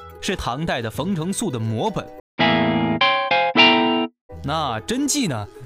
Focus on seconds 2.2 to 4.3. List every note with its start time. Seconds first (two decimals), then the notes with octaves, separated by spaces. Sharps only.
2.39 E2 A2 A#3 G#4 E5 G#5
3.01 C#5 G5 C6
3.31 C5 F5 G#5
3.55 B3 E4 A4 E5 G5 A#5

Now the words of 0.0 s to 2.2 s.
是唐代的冯承素的摹本。